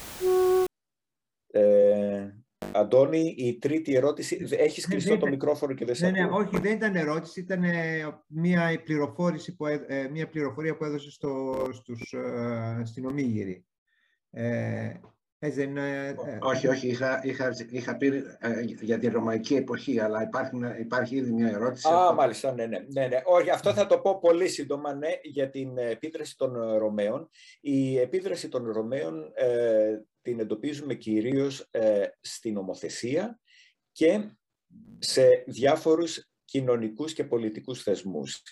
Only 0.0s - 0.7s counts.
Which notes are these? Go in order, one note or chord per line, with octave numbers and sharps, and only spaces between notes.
F#4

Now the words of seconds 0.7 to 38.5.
Αντώνη, η τρίτη ερώτηση. Έχεις ναι, κλειστό το μικρόφωνο και δεν σε ναι, ναι, όχι, δεν ήταν ερώτηση. Ήταν μια, πληροφόρηση που, μια πληροφορία που έδωσε στο, στους, στην Ομίγυρη. Ε, ε, όχι, όχι, είχα, είχα, είχα πει ε, για τη ρωμαϊκή εποχή, αλλά υπάρχει, υπάρχει ήδη μια ερώτηση. Α, μάλιστα, ναι, ναι, ναι, ναι. Όχι, αυτό θα το πω πολύ σύντομα, ναι, για την επίδραση των Ρωμαίων. Η επίδραση των Ρωμαίων ε, την εντοπίζουμε κυρίως ε, στην ομοθεσία και σε διάφορους κοινωνικούς και πολιτικούς θεσμούς.